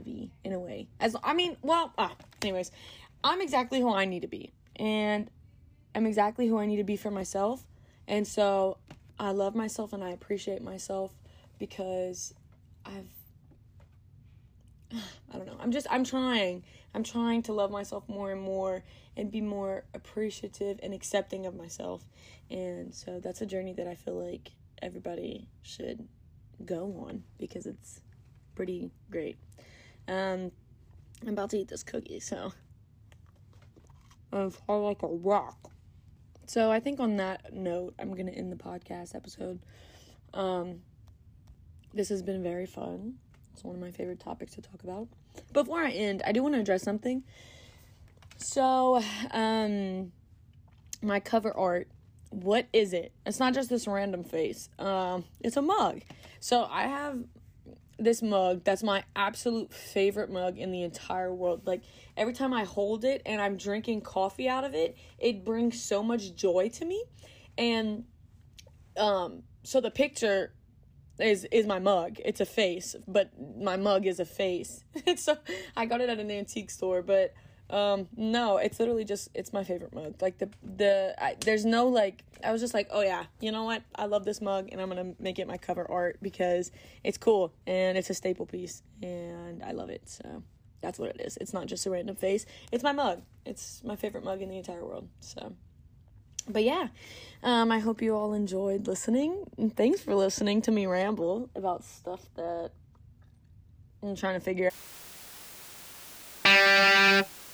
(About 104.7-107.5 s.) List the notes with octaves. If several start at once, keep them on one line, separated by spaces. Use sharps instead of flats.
G3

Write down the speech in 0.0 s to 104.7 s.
be in a way. As i mean well ah, anyways i'm exactly who i need to be and i'm exactly who i need to be for myself. And so i love myself and i appreciate myself because i've I don't know. I'm just I'm trying. I'm trying to love myself more and more and be more appreciative and accepting of myself. And so that's a journey that I feel like everybody should go on because it's pretty great. Um I'm about to eat this cookie, so it's hard like a rock. So I think on that note, I'm gonna end the podcast episode. Um this has been very fun. It's one of my favorite topics to talk about. Before I end, I do want to address something. So, um, my cover art, what is it? It's not just this random face. Um, it's a mug. So I have this mug that's my absolute favorite mug in the entire world. Like every time I hold it and I'm drinking coffee out of it, it brings so much joy to me. And um so the picture is is my mug. It's a face, but my mug is a face. so I got it at an antique store, but um no, it's literally just it's my favorite mug. Like the the I, there's no like I was just like, "Oh yeah, you know what? I love this mug and I'm going to make it my cover art because it's cool and it's a staple piece and I love it." So that's what it is. It's not just a random face. It's my mug. It's my favorite mug in the entire world. So but yeah, um, I hope you all enjoyed listening. And thanks for listening to me ramble about stuff that I'm trying to figure